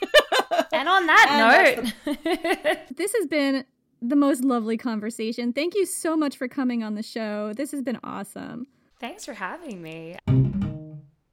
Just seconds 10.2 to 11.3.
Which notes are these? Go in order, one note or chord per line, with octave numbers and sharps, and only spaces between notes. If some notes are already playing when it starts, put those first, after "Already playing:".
C3
F4
E3
F#3
D#3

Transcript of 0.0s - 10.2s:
and on that and note, the- this has been the most lovely conversation. Thank you so much for coming on the show. This has been awesome. Thanks for having me.